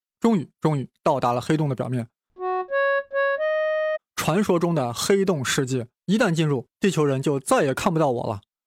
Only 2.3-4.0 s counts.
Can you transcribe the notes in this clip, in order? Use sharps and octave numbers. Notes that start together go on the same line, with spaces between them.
F#4
C#5
C#5
D#5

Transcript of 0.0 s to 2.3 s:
终于，终于到达了黑洞的表面。